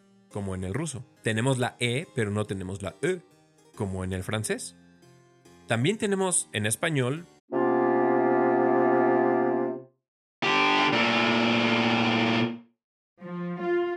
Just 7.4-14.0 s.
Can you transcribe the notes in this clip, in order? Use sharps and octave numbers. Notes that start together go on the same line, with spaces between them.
C3 A#3 B3 C#4 F4
D3 G4
A#2 A3
F3
F4